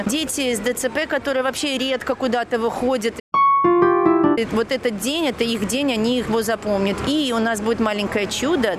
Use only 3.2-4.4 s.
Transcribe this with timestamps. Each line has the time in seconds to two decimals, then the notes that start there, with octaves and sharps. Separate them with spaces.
3.34 C#6
3.64 F4
3.82 G4
4.05 E4
4.24 D4